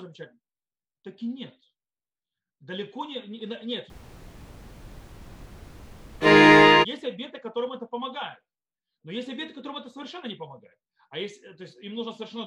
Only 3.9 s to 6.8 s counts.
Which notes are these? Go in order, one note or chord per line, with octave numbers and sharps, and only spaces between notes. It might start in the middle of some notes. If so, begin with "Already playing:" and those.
D#3 G#3 F4 G#4 A#4